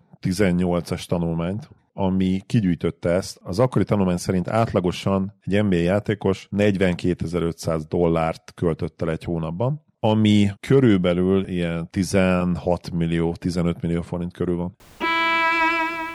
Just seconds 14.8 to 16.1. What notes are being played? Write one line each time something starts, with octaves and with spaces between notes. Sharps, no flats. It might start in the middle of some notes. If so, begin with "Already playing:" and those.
E4